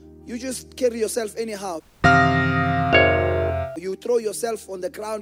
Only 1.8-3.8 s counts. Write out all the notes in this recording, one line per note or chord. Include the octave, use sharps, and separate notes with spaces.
F#2 C3 D#3 E3 F5 D#6 F6 A#6
G#1 F2 C#5 E5